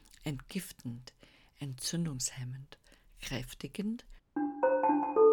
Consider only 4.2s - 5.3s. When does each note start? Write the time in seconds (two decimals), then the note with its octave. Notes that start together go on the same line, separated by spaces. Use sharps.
4.36 D4
4.63 C5 A#5
4.83 A5
4.89 D4
5.03 A5
5.16 A4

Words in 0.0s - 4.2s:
entgiftend, entzündungshemmend, kräftigend,